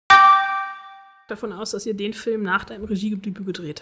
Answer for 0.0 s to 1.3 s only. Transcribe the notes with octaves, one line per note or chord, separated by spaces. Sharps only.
G5 D6 G6 A#6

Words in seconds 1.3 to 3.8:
davon aus, dass ihr den Film nach deinem Regiedebüt gedreht